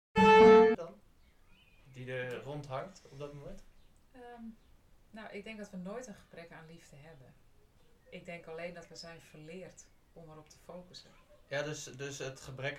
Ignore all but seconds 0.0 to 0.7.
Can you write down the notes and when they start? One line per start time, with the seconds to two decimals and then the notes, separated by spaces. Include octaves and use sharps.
0.17 G3 A4
0.40 A#3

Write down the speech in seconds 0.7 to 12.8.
dan, die er rondhangt op dat moment. Ehm, nou, ik denk dat we nooit een gebrek aan liefde hebben. Ik denk alleen dat we zijn verleerd om erop te focussen. Ja, dus, dus het gebrek